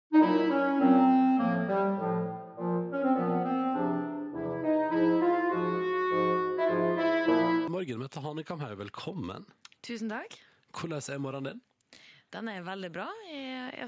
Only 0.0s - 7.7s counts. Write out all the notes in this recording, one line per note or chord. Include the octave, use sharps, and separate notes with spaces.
D#4
A#2 F#3 E4
C#4
A#2 F#3 C4
A2 F3 A#3
G3
A2 F3
A#2 F3
C#4
C4
A#2 F3 B3
C4
E2 C3 F3 D4
E2 C3 F3 E4
D#4
G#2 F3 E4
F4
G#2 F3 F#4
G#2 F3
E4
G#2 F3 F4
E4
A#2 F3 E4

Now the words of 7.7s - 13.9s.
Morgen. Mette Hanekamhaug, velkommen. Tusen takk. Hvordan er morgenen din? Den er veldig bra. Jeg,